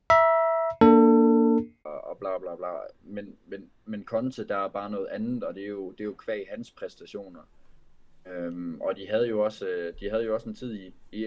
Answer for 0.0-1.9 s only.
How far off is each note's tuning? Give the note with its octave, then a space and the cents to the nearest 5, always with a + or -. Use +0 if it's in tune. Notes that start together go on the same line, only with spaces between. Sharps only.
E5 +0 A#5 +40
A#3 +0 D4 +0 A4 +30